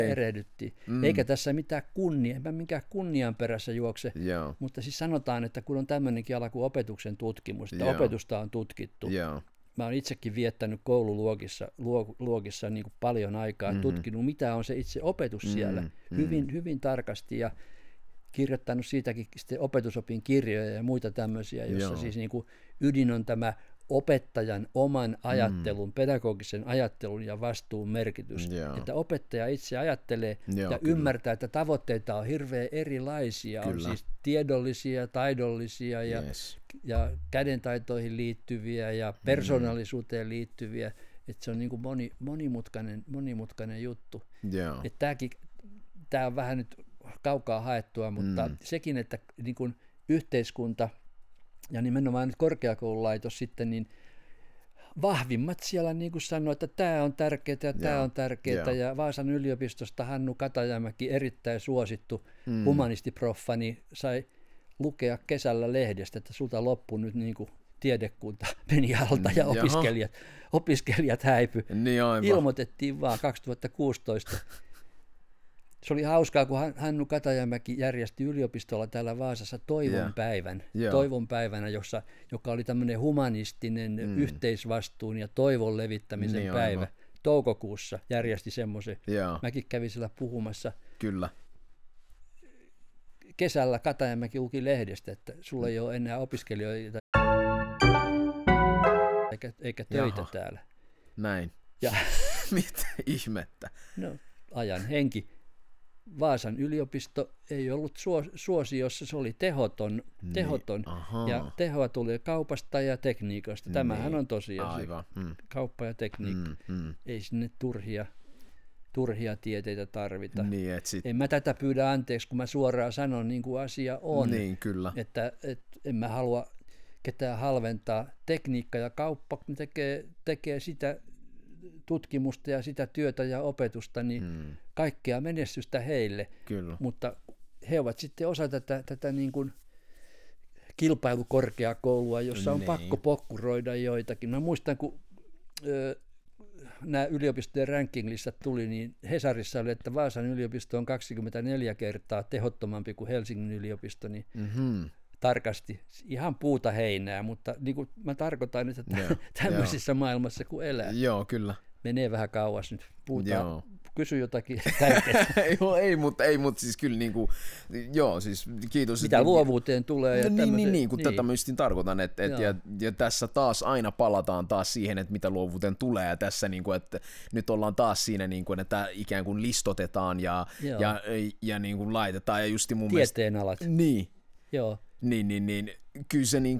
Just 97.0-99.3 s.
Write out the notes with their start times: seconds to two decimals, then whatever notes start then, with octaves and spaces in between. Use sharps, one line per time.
97.14 G#1 A2 C#5 A5 F6
97.80 G#1 B2 D3 G4 G6 D7
97.94 D4
98.47 A#1 E2 F#3 F#5 B5
98.84 G#4 C5 E5